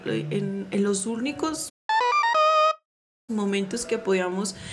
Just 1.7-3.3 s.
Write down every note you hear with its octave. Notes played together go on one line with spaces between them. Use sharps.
A5
B4
D6
A#5
D#5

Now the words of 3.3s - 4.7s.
momentos que podíamos